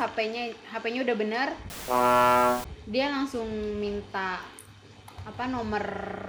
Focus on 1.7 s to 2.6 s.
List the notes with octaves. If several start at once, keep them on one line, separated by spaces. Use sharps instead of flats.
B2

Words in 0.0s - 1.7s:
HP-nya HP-nya udah benar